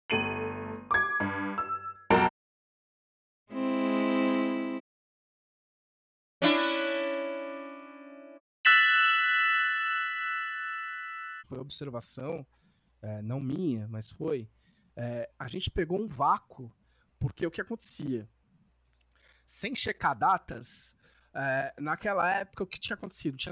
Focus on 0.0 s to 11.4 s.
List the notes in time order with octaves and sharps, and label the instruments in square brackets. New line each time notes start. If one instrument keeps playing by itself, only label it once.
[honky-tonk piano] G1 A3 D#7 F#7
D6 G#6
G2
E6
B1 F2 F#3 A#4 A5 D7
[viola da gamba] G#3 C4 E4
[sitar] C#4 D4 E4
[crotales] E6 F#6 A6 B6 E7 F#7